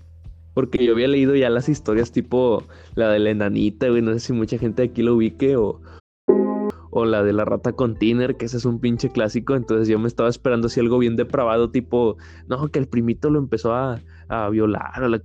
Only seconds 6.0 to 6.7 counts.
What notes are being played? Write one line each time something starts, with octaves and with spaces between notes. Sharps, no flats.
G#3 C4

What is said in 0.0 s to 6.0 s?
Porque yo había leído ya las historias tipo la de la enanita, güey, no sé si mucha gente aquí lo ubique o,